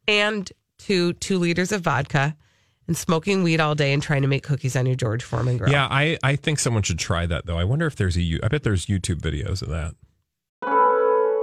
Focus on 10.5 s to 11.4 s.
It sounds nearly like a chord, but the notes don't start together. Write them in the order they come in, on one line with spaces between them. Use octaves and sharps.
B4 C#4 A4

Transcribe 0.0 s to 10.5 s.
and to two liters of vodka and smoking weed all day and trying to make cookies on your George Foreman grill. Yeah, I, I think someone should try that though. I wonder if there's a. I bet there's YouTube videos of that.